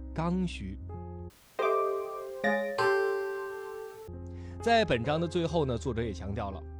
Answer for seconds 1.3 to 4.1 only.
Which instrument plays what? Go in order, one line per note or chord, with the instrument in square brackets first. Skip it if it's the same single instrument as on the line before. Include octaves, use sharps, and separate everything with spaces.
[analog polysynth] G4 C5 [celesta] A4 E5 [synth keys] D#5 D6
[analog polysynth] G#3 [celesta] C#5 F5 [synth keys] A6 A#6 D7
[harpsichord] G4 [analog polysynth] A4 [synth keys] C6